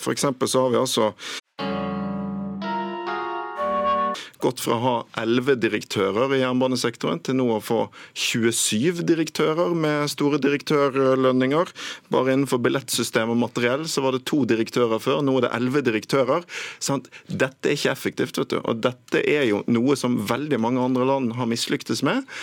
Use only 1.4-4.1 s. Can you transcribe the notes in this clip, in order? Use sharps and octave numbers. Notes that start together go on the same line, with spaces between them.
F2 D3 G3 C#4
E4 F4 A#4 A#5
F#4 G#4 F5
G3 A#3 D5 F#5 C#6